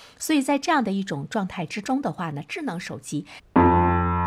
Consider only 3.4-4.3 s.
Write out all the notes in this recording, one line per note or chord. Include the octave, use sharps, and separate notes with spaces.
F2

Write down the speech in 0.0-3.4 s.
所以在这样的一种。状态之中的话呢，智能手机